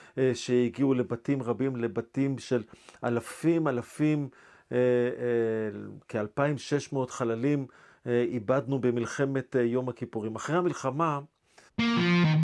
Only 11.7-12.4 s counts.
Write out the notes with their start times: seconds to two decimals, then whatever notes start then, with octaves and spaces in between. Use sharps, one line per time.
11.79 A#3
11.97 F3
12.25 D#3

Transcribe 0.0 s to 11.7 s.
אה, שהגיעו לבתים רבים, לבתים של אלפים אלפים, אה, אה, כ-2,600 חללים. אה, איבדנו במלחמת אה, יום הכיפורים. אחרי המלחמה